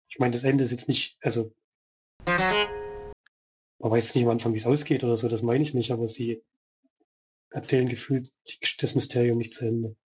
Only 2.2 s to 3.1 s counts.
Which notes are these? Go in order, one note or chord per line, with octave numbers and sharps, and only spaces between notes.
F3
F#3
G#3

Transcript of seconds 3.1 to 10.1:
man weiß nicht am Anfang, wie es ausgeht oder so, das meine ich nicht, aber sie erzählen gefühlt das Mysterium nicht zu Ende.